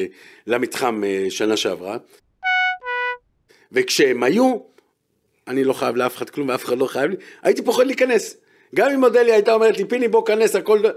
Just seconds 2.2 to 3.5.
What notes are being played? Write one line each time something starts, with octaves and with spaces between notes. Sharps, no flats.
F#5
B4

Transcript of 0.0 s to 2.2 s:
למתחם אה, שנה שעברה,